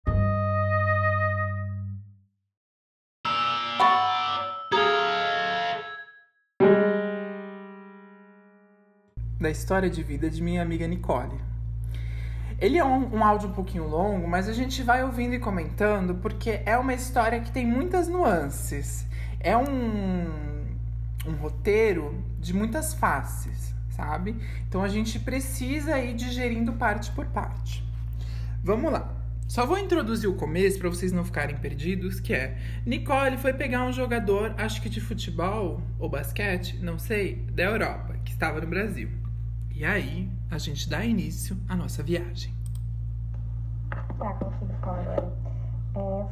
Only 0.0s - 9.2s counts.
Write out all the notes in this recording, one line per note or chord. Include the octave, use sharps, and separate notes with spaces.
G2 D#5
D5 A#5 E6
F#5 B5 C#6 A6
G#4 A4 F5 A#5 G#6
G3 G#3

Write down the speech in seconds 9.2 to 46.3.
da história de vida de minha amiga Nicole. Ele é um, um, áudio um pouquinho longo, mas a gente vai ouvindo e comentando porque é uma história que tem muitas nuances. É um, um roteiro de muitas faces, sabe? Então a gente precisa ir digerindo parte por parte. Vamos lá. Só vou introduzir o começo para vocês não ficarem perdidos, que é Nicole foi pegar um jogador, acho que de futebol ou basquete, não sei, da Europa, que estava no Brasil. E aí, a gente dá início à nossa viagem. Tá. É,